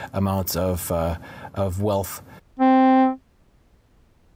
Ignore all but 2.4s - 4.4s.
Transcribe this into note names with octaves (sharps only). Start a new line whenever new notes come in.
C4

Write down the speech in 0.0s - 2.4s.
amounts of uh, of wealth